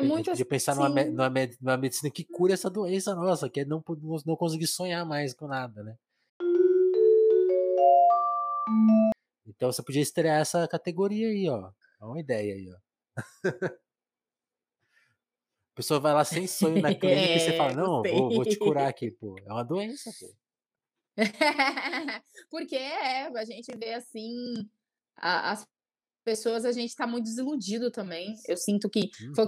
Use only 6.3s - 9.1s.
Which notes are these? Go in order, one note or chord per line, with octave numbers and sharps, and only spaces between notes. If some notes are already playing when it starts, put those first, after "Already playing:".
F4
F#4
A4
F#4
C#5
F5
D6
A3
E5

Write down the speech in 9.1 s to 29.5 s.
Então você podia estrear essa categoria aí, ó. É uma ideia aí, ó. A pessoa vai lá sem sonho na clínica é, e você fala, não, vou, vou, te curar aqui, pô. É uma doença, pô. Porque é, a gente vê assim, a, as pessoas, a gente está muito desiludido também. Eu sinto que foi o que uhum.